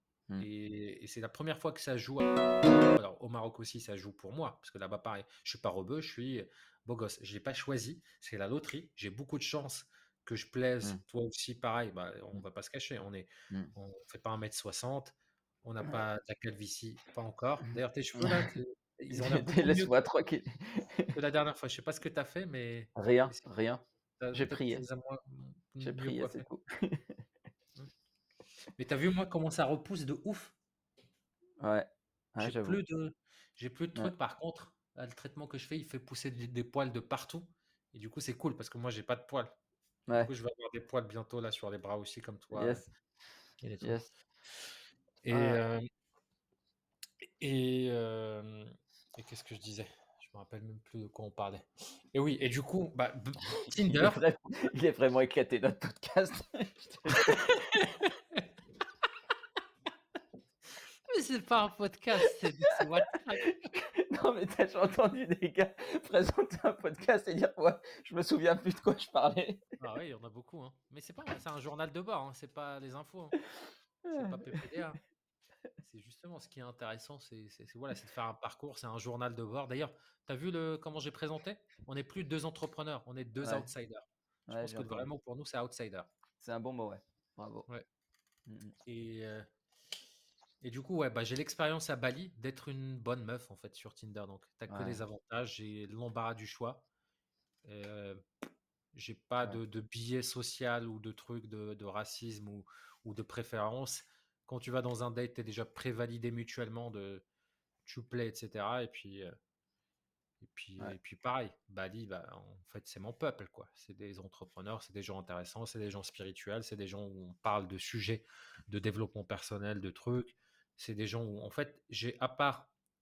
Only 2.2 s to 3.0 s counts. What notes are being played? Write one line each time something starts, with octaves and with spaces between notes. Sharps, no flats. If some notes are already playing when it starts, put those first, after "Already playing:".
Already playing: F#3 B3
E5
D#3 F#3 B3 F5
C5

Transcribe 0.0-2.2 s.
Mm. Et, et c'est la première fois que ça joue.